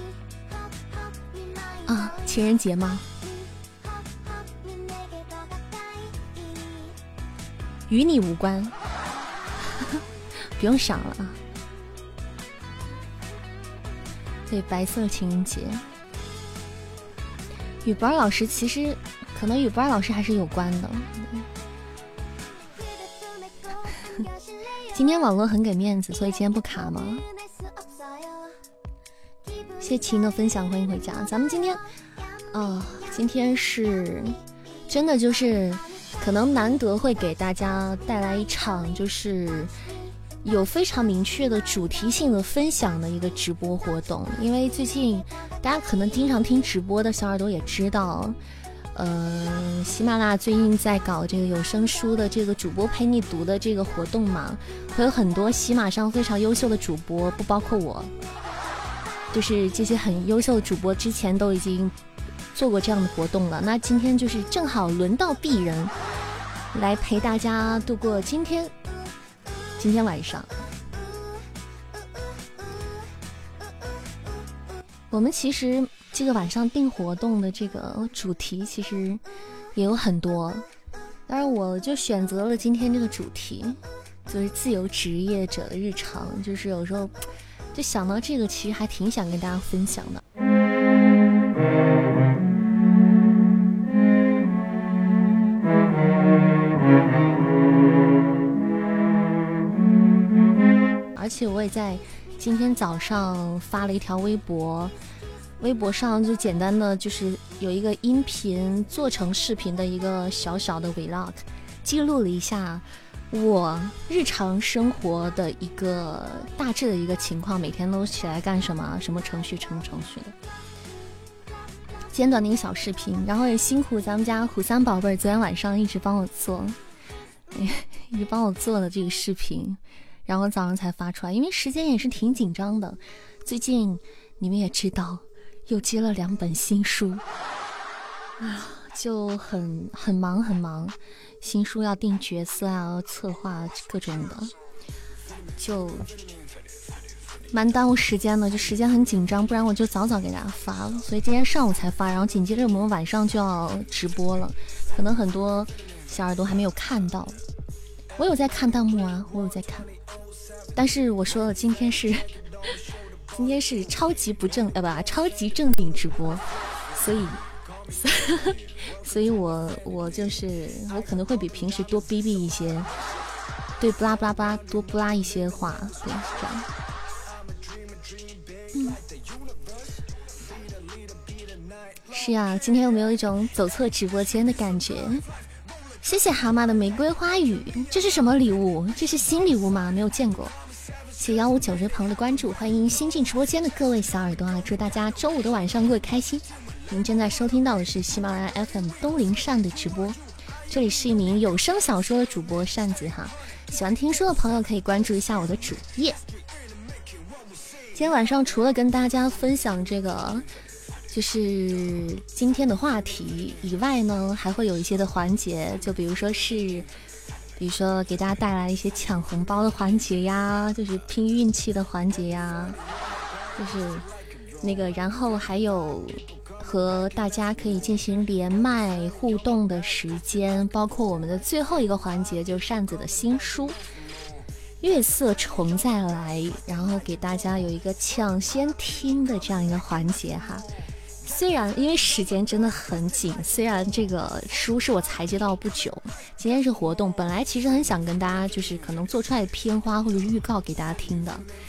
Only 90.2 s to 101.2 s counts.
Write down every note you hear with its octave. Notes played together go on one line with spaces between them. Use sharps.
G#3 C4
C3 D#3
C3
F#3 A3
G#3 C4
F#3 A3
E3 G#3
D#3 F#3
C#3 E3
C3 D#3
C#3 E3
E3 G#3
F#3 A3
F#3 A3
G#3 C4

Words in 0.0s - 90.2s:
情人节吗？与你无关，不用想了啊。对，白色情人节。与博老师，其实可能与波儿老师还是有关的。今天网络很给面子，所以今天不卡吗？谢晴的分享，欢迎回家。咱们今天，啊，今天是真的就是可能难得会给大家带来一场就是有非常明确的主题性的分享的一个直播活动，因为最近大家可能经常听直播的小耳朵也知道。呃，喜马拉雅最近在搞这个有声书的这个主播陪你读的这个活动嘛，会有很多喜马上非常优秀的主播，不包括我，就是这些很优秀的主播之前都已经做过这样的活动了。那今天就是正好轮到鄙人来陪大家度过今天今天晚上。我们其实。这个晚上定活动的这个主题其实也有很多，当然我就选择了今天这个主题，就是自由职业者的日常。就是有时候就想到这个，其实还挺想跟大家分享的。